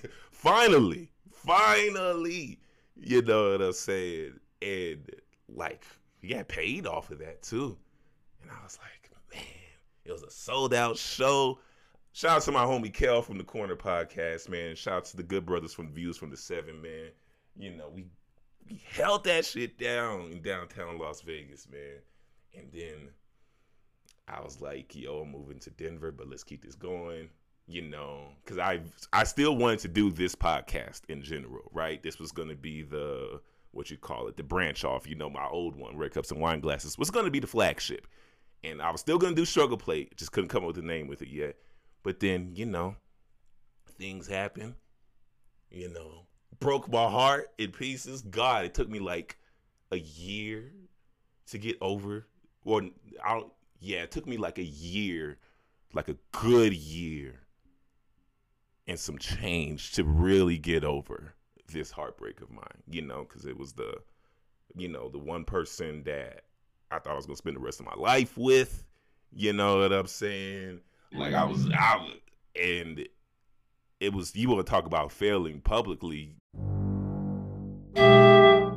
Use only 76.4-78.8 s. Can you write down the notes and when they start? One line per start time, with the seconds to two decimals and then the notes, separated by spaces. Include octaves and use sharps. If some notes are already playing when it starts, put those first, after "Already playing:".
76.57 G1
77.96 B1 G#3 G4 E5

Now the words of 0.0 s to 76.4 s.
finally, finally, you know what I'm saying? And like he got paid off of that too. And I was like, man, it was a sold out show. Shout out to my homie Kel from the Corner Podcast, man. Shout out to the good brothers from Views from the Seven, man. You know, we we held that shit down in downtown Las Vegas, man. And then I was like, yo, I'm moving to Denver, but let's keep this going. You know, because I I still wanted to do this podcast in general, right? This was gonna be the what you call it, the branch off, you know, my old one, Red Cups and Wine Glasses, was going to be the flagship. And I was still going to do Struggle Plate, just couldn't come up with a name with it yet. But then, you know, things happen, you know, broke my heart in pieces. God, it took me like a year to get over. Or, I don't, yeah, it took me like a year, like a good year and some change to really get over this heartbreak of mine, you know, because it was the, you know, the one person that I thought I was gonna spend the rest of my life with. You know what I'm saying? Like I was out, and it was. You want to talk about failing publicly?